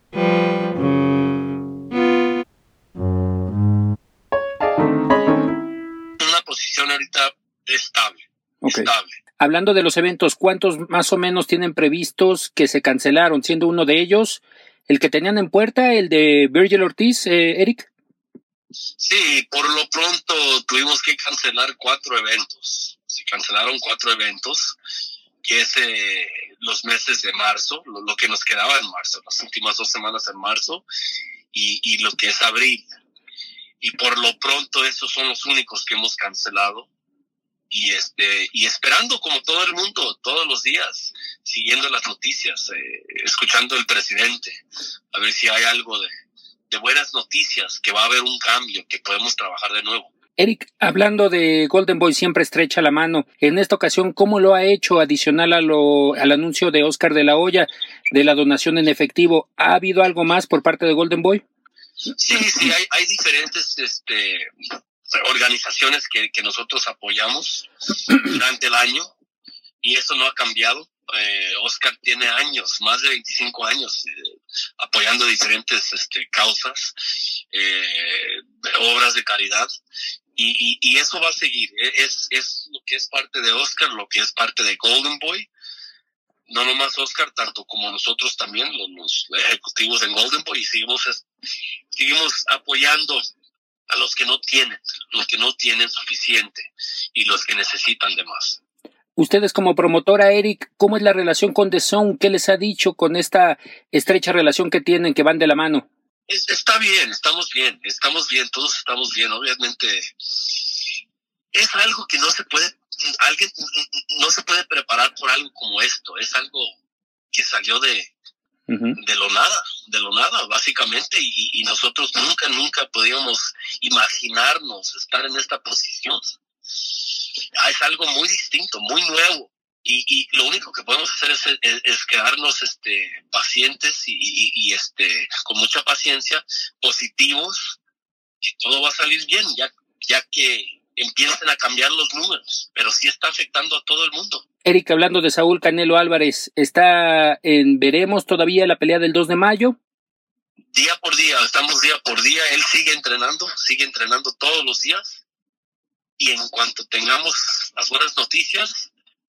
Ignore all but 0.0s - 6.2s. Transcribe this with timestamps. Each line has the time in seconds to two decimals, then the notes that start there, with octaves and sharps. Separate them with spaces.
0.14 F3 G3 B4
0.75 F#2 C#3
1.92 B3 F4
2.98 F#2
3.53 G#2
4.32 C#5
4.60 G#4 D5 D#5 F5 A5
4.78 D3 D#3 A3 C4
5.10 G#3 C#4 C#5 D#5 B5
5.27 D#3 A3 C4 C#4
5.48 E4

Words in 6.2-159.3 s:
en una posición ahorita estable, estable. Hablando de los eventos, ¿cuántos más o menos tienen previstos que se cancelaron? Siendo uno de ellos el que tenían en puerta, el de Virgil Ortiz, eh, Eric. Sí, por lo pronto tuvimos que cancelar cuatro eventos. Se cancelaron cuatro eventos, que es eh, los meses de marzo, lo, lo que nos quedaba en marzo, las últimas dos semanas en marzo, y, y lo que es abril. Y por lo pronto esos son los únicos que hemos cancelado. Y este, y esperando como todo el mundo, todos los días, siguiendo las noticias, eh, escuchando al presidente, a ver si hay algo de, buenas noticias, que va a haber un cambio, que podemos trabajar de nuevo. Eric, hablando de Golden Boy, siempre estrecha la mano. En esta ocasión, ¿cómo lo ha hecho adicional a lo, al anuncio de Oscar de la Hoya de la donación en efectivo? ¿Ha habido algo más por parte de Golden Boy? Sí, sí, hay, hay diferentes este, organizaciones que, que nosotros apoyamos durante el año y eso no ha cambiado. Eh, Oscar tiene años, más de 25 años, eh, apoyando diferentes este, causas, eh, obras de caridad, y, y, eso va a seguir. E, Es, es lo que es parte de Oscar, lo que es parte de Golden Boy. No nomás Oscar, tanto como nosotros también, los, los ejecutivos en Golden Boy, y seguimos, apoyando a los que no tienen, los que no tienen suficiente y los que necesitan de más. Ustedes como promotora, Eric, ¿cómo es la relación con The Zone? ¿Qué les ha dicho con esta estrecha relación que tienen, que van de la mano? está bien, estamos bien, estamos bien, todos estamos bien. Obviamente es algo que no se puede, alguien no se puede preparar por algo como esto. Es algo que salió de, de lo nada, de lo nada, básicamente, y, nosotros nunca, nunca podíamos imaginarnos estar en esta posición. Ah, es algo muy distinto, muy nuevo, y, lo único que podemos hacer es, quedarnos este, pacientes y, este, con mucha paciencia, positivos, que todo va a salir bien, ya, ya que empiecen a cambiar los números, pero sí está afectando a todo el mundo. Eric, hablando de Saúl Canelo Álvarez, ¿está en veremos todavía la pelea del 2 de mayo? Día por día, estamos día por día, él sigue entrenando, sigue entrenando todos los días y en cuanto tengamos las buenas noticias,